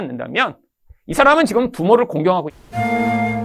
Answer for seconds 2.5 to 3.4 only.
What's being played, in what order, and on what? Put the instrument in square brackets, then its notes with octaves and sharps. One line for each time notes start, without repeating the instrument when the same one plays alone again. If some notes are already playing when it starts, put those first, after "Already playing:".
[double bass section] A2 A#3 [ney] F5